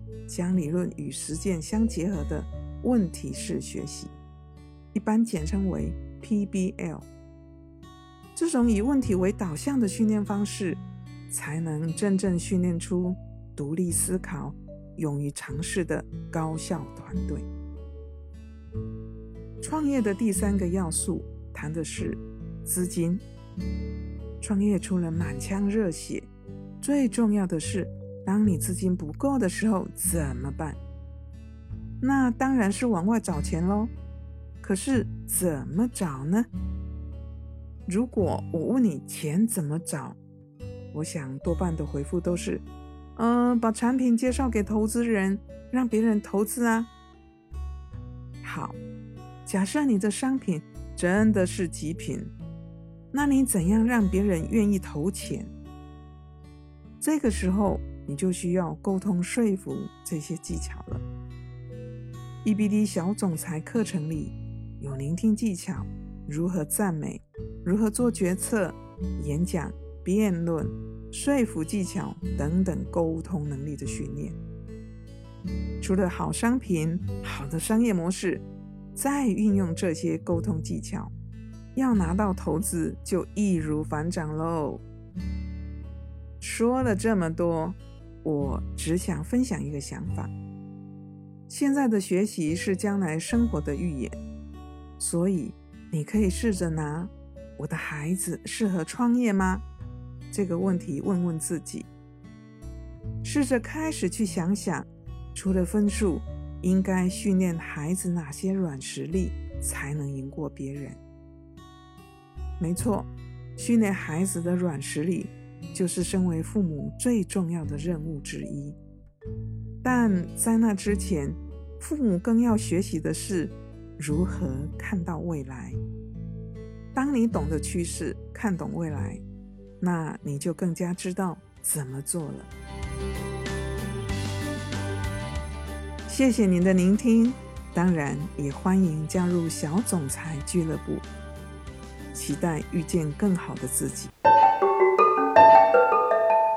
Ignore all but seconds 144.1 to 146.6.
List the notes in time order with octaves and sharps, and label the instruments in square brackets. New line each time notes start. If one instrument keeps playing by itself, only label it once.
[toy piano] C#5 [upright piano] A5
[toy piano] G5
G4
F#4
A4
C#4
[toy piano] E5 [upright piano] A5
[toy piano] G5
B4
A4
E5
A5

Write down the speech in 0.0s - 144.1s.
将理论与实践相结合的问题式学习，一般简称为 PBL。这种以问题为导向的训练方式，才能真正训练出独立思考。勇于尝试的高效团队。创业的第三个要素谈的是资金。创业出了满腔热血，最重要的是，当你资金不够的时候怎么办？那当然是往外找钱喽。可是怎么找呢？如果我问你钱怎么找，我想多半的回复都是。嗯，把产品介绍给投资人，让别人投资啊。好，假设你的商品真的是极品，那你怎样让别人愿意投钱？这个时候你就需要沟通说服这些技巧了。EBD 小总裁课程里 有聆听技巧，如何赞美，如何做决策、演讲、辩论。说服技巧等等沟通能力的训练，除了好商品、好的商业模式，再运用这些沟通技巧，要拿到投资就易如反掌喽。说了这么多，我只想分享一个想法：现在的学习是将来生活的预演，所以你可以试着拿“我的孩子适合创业吗？”这个问题问问自己，试着开始去想想，除了分数，应该训练孩子哪些软实力，才能赢过别人。没错，训练孩子的软实力，就是身为父母最重要的任务之一。但在那之前，父母更要学习的是如何看到未来。当你懂得趋势，看懂未来，那你就更加知道怎么做了。谢谢您的聆听，当然也欢迎加入小总裁俱乐部，期待遇见更好的自己。